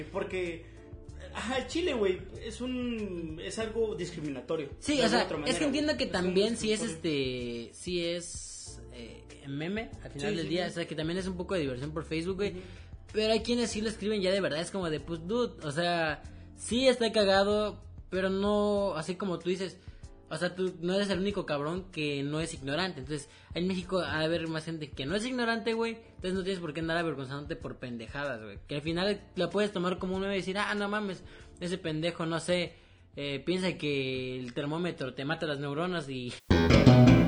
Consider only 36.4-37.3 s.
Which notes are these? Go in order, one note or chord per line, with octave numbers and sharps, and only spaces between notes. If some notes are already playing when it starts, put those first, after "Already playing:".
E2
F#1 A2
B2 A#3 B3
A#1 E3 C4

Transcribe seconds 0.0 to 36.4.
Porque Ajá, Chile, güey, es un. Es algo discriminatorio. Sí, o sea, es que entiendo que Es también si es este, si es eh, meme al final Sí, del sí, día, sí. o sea, que también es un poco de diversión por Facebook, güey. Pero hay quienes sí lo escriben ya de verdad, es como de, pues, dude, o sea, sí está cagado, pero no, así como tú dices, o sea, tú no eres el único cabrón que no es ignorante. Entonces, en México ha de haber más gente que no es ignorante, güey. Entonces no tienes por qué andar avergonzándote por pendejadas, güey. Que al final la puedes tomar como un y decir, ah, no mames, ese pendejo, no sé, eh, piensa que el termómetro te mata las neuronas y...